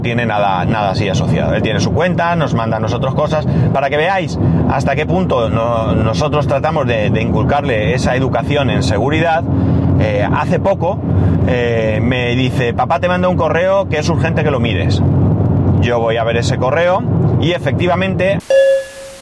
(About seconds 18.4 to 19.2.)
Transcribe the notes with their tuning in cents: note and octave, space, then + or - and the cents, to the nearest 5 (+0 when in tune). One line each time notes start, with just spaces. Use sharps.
C#5 -40